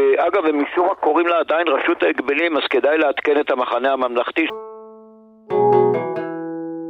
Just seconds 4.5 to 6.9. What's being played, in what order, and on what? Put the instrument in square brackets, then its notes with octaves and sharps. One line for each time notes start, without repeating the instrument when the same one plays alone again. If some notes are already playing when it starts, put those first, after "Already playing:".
Already playing: [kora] A3
[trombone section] B2 G#3 D#4 G#4 [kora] F#3
[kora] F#3
E3
E3